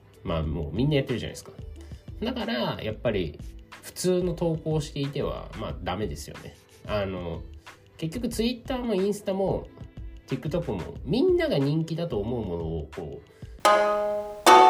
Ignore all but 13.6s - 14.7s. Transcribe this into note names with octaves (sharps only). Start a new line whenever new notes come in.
G#3
B3 F#4 A4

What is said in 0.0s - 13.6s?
まあもうみんなやってるじゃないですか。だからやっぱり普通の投稿をしていてはまあダメですよね。あの 結局 Twitter もインスタも TikTok もみんなが人気だと思うものをこう